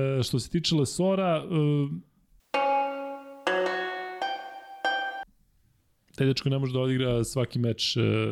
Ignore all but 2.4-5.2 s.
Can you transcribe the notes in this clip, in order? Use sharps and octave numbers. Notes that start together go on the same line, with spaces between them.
C#4
F#3
F#4
G5
G5